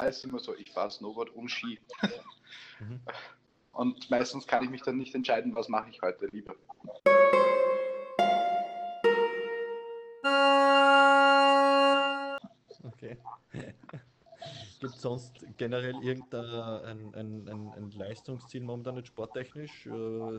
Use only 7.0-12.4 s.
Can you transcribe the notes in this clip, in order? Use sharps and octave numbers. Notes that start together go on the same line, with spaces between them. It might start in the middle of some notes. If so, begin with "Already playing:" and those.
C#5
C5
F5
A#4
C#4 F6